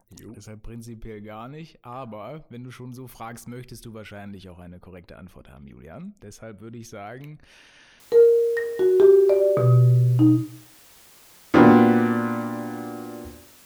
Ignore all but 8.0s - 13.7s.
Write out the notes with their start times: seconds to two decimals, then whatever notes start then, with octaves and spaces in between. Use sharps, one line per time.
8.12 A#4
8.57 A#6
8.79 F#4
9.00 G4
9.29 D5
9.57 B2
10.19 D#4
11.54 A#2 B3 C4 D4 F#4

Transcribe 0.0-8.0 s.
Deshalb prinzipiell gar nicht. Aber wenn du schon so fragst, möchtest du wahrscheinlich auch eine korrekte Antwort haben, Julian. Deshalb würde ich sagen,